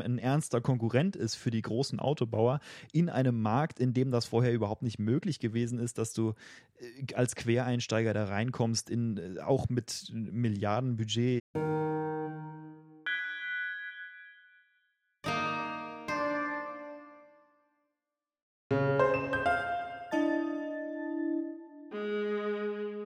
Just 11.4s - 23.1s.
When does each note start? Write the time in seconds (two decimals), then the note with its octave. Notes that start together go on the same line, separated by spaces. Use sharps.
11.55 D#3
13.06 F#6 G#6 B6 D7 G7
15.24 A#3 D#4 D5
16.08 D4 C5 D5
18.71 C#3
18.99 C5
19.14 E7
19.33 G6
19.46 F5
20.11 D4 E4 D#5 A5 A6
21.92 G#3